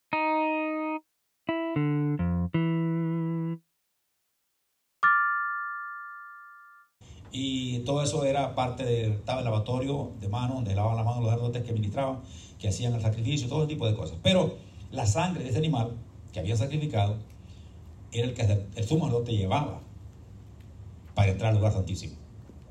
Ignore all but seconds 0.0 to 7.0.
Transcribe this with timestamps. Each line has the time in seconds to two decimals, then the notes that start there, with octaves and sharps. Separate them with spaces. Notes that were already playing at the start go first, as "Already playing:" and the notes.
0.13 D#4
1.49 E4
1.76 D3
2.19 F2
2.54 E3
5.03 D6 F6 A6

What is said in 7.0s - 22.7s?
y todo eso era parte de, estaba el lavatorio de mano, donde lavaban las manos los sacerdotes que ministraban, que hacían el sacrificio, todo tipo de cosas. Pero la sangre de ese animal que había sacrificado era el que el sumo sacerdote llevaba para entrar al lugar santísimo.